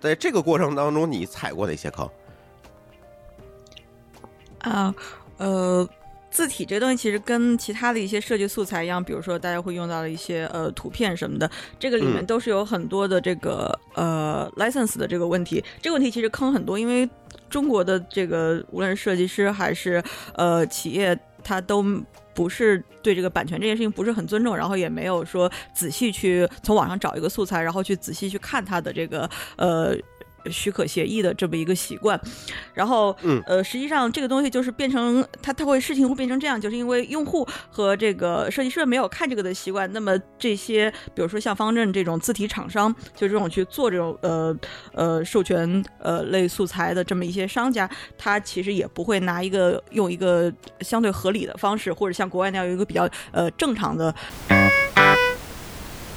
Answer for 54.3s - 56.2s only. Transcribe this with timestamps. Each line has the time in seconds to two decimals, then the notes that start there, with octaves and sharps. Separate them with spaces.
54.51 G2 C#5
54.97 D3 G3 B4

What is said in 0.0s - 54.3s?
在这个过程当中，你踩过哪些坑？啊，呃，字体这东西其实跟其他的一些设计素材一样，比如说大家会用到的一些呃图片什么的，这个里面都是有很多的这个呃 license 的这个问题。这个问题其实坑很多，因为。中国的这个无论是设计师还是呃企业，他都不是对这个版权这件事情不是很尊重，然后也没有说仔细去从网上找一个素材，然后去仔细去看它的这个呃。许可协议的这么一个习惯，然后，嗯，呃，实际上这个东西就是变成它，它会事情会变成这样，就是因为用户和这个设计师没有看这个的习惯，那么这些，比如说像方正这种字体厂商，就这种去做这种呃呃授权呃类素材的这么一些商家，他其实也不会拿一个用一个相对合理的方式，或者像国外那样有一个比较呃正常的